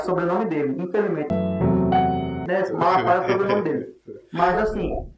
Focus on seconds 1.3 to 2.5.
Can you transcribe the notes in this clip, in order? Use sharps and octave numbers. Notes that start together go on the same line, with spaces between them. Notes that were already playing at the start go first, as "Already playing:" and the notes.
Already playing: F#2 E3 A3 E5
E2 C3 F#3 A3
F#5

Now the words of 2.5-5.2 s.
né? Malafaia é o sobrenome dele. Mas assim,